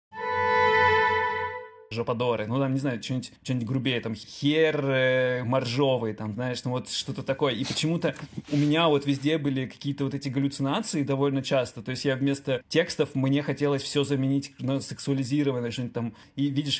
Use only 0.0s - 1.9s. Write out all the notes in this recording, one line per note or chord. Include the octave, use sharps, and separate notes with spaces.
A4 B4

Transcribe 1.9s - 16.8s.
жоподоры. Ну, там, не знаю, что-нибудь что грубее, там, хер э, моржовый, там, знаешь, ну, вот что-то такое. И почему-то у меня вот везде были какие-то вот эти галлюцинации, интонации довольно часто. То есть я вместо текстов мне хотелось все заменить на сексуализированное, что-нибудь там, и видишь